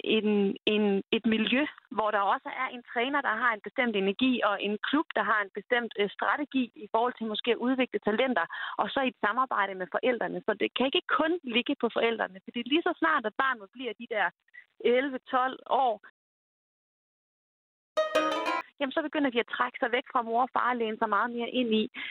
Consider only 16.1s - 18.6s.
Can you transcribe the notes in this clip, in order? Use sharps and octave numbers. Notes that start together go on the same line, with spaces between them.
D#5
F#3 D#4 C#5 D#5
E4 A4
C4 E4 F4